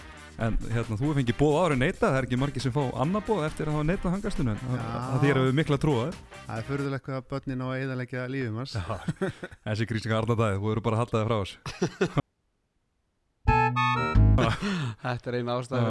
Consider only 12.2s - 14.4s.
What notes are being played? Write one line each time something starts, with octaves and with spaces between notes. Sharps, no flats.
B2 A4 G#5 A5
A5 C#6 D#6
D#2 A#4 E6
G#1 F#2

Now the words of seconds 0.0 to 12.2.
en hérna þú fengið bóð ára neita, það er ekki margir sem fá annar bóð eftir að hafa en Já. það þýr að við mikla trúa þér. Það er förðulegt hvað börnin á að eðalegja lífum hans. Þessi grísinga Arnardæði, þú eru bara að halda þig frá þessu.